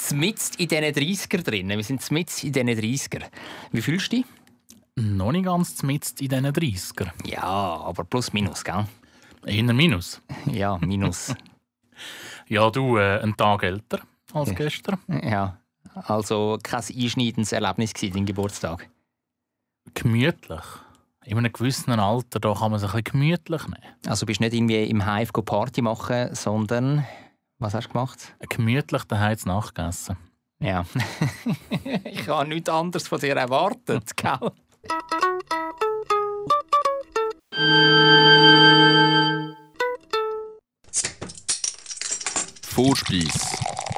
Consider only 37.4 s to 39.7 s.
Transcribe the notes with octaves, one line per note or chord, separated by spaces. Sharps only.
D#3 A4 G6